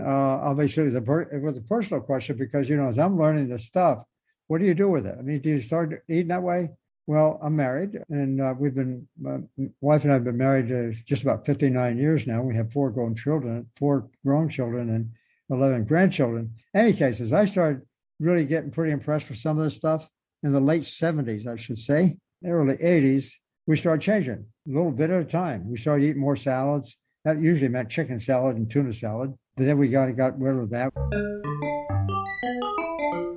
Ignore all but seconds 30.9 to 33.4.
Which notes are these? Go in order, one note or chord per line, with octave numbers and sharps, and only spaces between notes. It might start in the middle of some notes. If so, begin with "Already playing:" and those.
C#2
G#3
D3
D4
G2
G4
B6
B3
G#4
E4
D4
F3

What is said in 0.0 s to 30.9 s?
Uh, obviously, it was a it was a personal question because you know as I'm learning this stuff, what do you do with it? I mean, do you start eating that way? Well, I'm married, and uh, we've been my wife and I have been married uh, just about 59 years now. We have four grown children, four grown children, and 11 grandchildren. Any cases, I started really getting pretty impressed with some of this stuff in the late 70s, I should say, early 80s. We started changing a little bit at a time. We started eating more salads. That usually meant chicken salad and tuna salad. But then we got got rid of that.